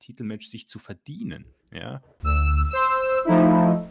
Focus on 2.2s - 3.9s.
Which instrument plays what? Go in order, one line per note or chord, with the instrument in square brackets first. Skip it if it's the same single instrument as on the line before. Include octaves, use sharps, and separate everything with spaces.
[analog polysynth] D2 E6
C5 E6
F3 A3 D#4 E4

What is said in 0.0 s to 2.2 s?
Titelmatch sich zu verdienen. Ja,